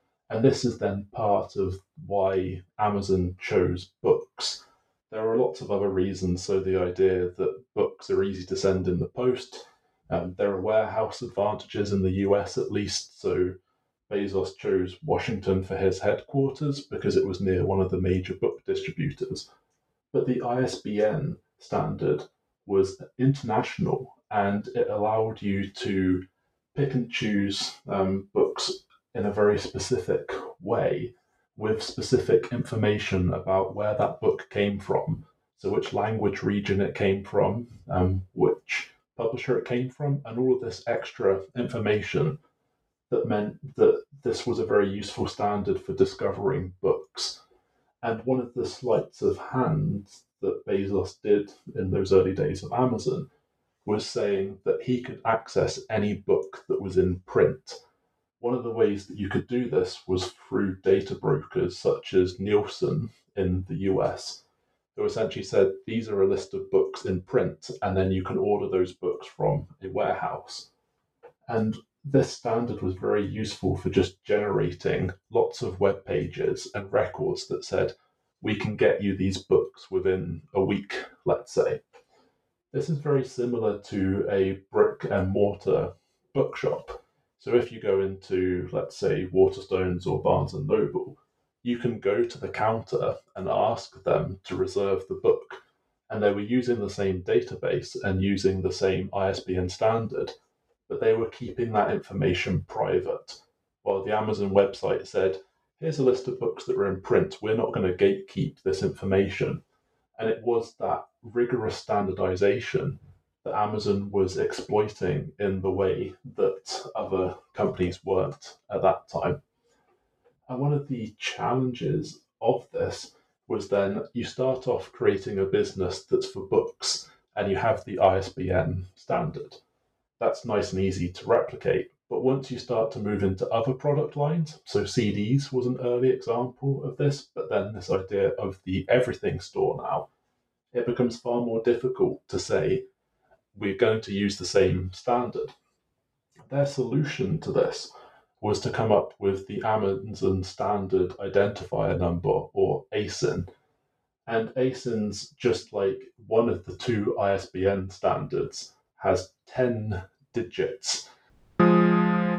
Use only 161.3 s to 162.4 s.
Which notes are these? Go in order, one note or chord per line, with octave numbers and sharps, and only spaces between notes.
F3 G#3 D#6